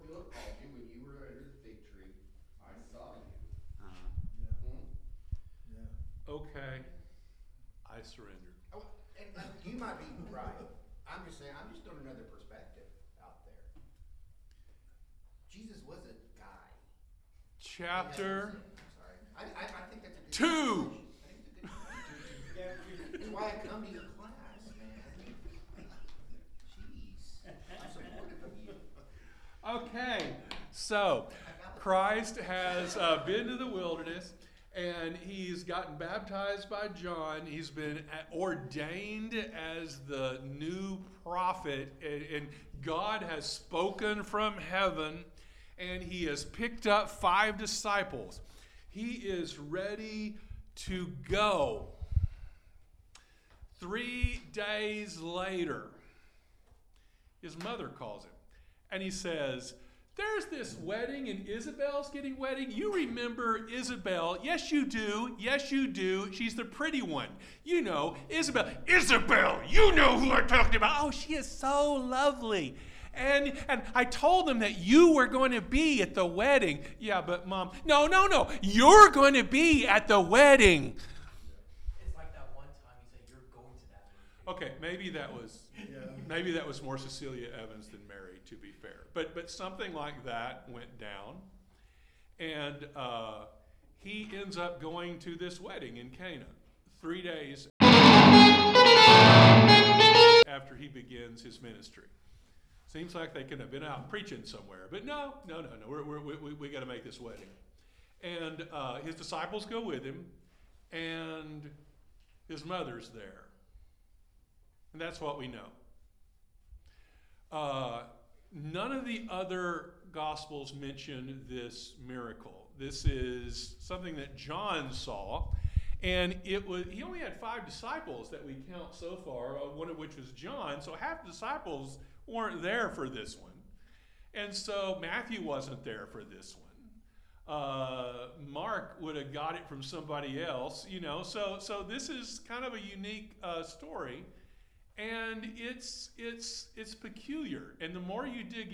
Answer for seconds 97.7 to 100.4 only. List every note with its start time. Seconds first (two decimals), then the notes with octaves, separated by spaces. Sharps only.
97.82 F#2 D3 G3 B3 B4
97.93 A#4
98.03 A4
98.13 G#4
98.33 G#4
98.75 B4
98.86 A#4
98.97 A4
99.07 A#2 F#3 A3
99.68 G#4
100.00 A4
100.15 A#4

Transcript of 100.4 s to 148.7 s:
after he begins his ministry. Seems like they could have been out preaching somewhere, but no, no, no, no. We're, we're, we we we got to make this wedding, and uh, his disciples go with him, and his mother's there, and that's what we know. Uh, none of the other gospels mention this miracle. This is something that John saw, and it was he only had five disciples that we count so far, uh, one of which was John. So half the disciples weren't there for this one, and so Matthew wasn't there for this one. Uh, Mark would have got it from somebody else, you know. So so this is kind of a unique uh, story and it's it's it's peculiar. And the more you dig